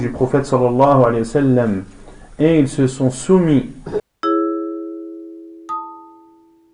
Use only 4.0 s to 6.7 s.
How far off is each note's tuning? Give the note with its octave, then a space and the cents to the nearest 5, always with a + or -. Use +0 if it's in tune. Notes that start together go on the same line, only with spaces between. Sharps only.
E4 +5 G#4 +0 C#5 -15
A5 +15 D#6 +0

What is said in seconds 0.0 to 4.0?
du prophète sallallahu alayhi wa et ils se sont soumis